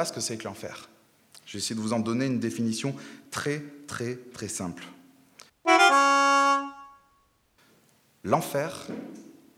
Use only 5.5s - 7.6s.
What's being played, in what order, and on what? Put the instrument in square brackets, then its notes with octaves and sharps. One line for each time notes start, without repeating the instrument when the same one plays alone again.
[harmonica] E4 F#4
F4 G4
C#4